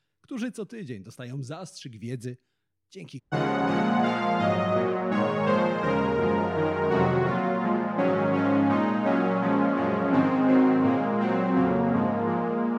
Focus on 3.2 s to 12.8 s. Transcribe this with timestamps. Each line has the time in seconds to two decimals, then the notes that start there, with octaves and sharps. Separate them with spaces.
3.32 D#2 C#3 F3 G#3 F#5
3.67 A#2 F3 G#3 F#5
4.03 A#2 F3 G#3 F5
4.39 G#2 F#3 D#5
4.75 A#2 F#3
5.11 G#2 D#3 G#3 C#5
5.46 A#2 F3 G#3 C5
5.82 D#2 C#3 G#3 A#4
6.18 F#2 F3 G#3
6.54 F#2 D#3 G#3
6.90 F2 C3 D#3 F#3 F#4
7.26 A#2 F#3 F4
7.61 A#2 F3 G#3
7.97 G#2 D#3 F#3 C#4
8.33 G#2 F3 G#3 C#4
8.69 A#2 G#3 D#4
9.05 A#2 F#3 C#4
9.41 A#2 F3 G#3
9.76 F#2 F3 G#3
10.12 G#2 D#3 G#3 C4
10.48 G#2 D#3 F#3 C4
10.83 A#2 G#3 A#3
11.20 A#2 F#3 C4
11.55 F2 C#3 F#3 A#3
11.91 G#2 F3 G#3
12.27 A#2 G#3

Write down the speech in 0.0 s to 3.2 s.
którzy co tydzień dostają zastrzyk wiedzy, dzięki